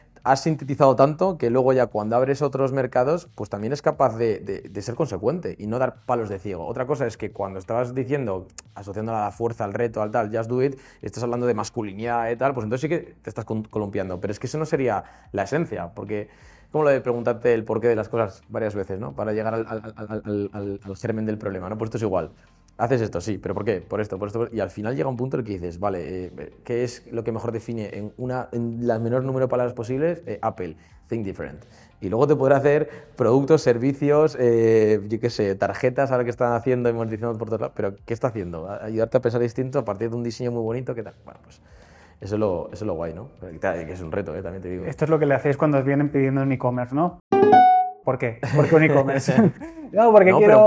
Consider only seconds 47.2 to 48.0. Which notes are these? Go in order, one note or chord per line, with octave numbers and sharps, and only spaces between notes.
G4
G#4
F#5